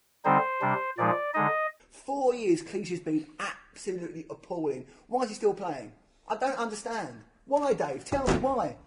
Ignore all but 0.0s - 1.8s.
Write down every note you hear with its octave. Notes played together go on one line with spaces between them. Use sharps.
D3 G3 C4 D#4 C5
C3 G3 D4
A#2 F3 G#3 D#4 D5
D3 G#3 D#4 D#5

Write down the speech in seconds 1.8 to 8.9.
Four years Clichy's been absolutely appalling. Why is he still playing? I don't understand. Why, Dave? Tell me why.